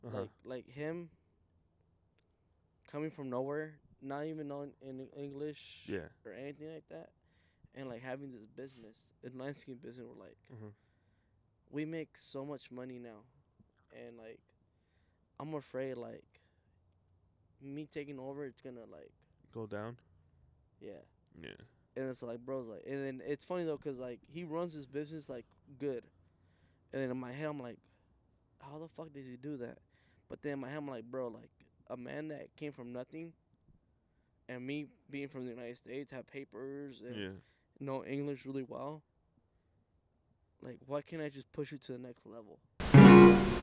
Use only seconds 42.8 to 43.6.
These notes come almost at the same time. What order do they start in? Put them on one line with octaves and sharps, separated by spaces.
C#3 G3 A#3 F#4 F4